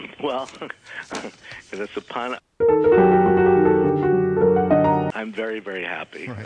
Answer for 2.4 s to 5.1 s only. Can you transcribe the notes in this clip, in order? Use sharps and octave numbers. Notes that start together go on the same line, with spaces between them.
A#4
D#3 A4
A#4
F#4
F#2 G4
G4
F#2 F#4
F#4
G4
D#3
A4
D3 G4
F#4
F#2
A4
F#2 A#4
F#5
D3 D#5
A#5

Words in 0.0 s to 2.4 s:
Well, that's a pun.